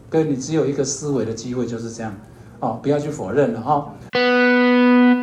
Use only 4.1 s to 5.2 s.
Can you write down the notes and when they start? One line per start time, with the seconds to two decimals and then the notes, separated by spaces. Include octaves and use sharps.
4.15 B3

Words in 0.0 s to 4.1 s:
哥，你只有一个思维的机会，就是这样。哦，不要去否认了哈。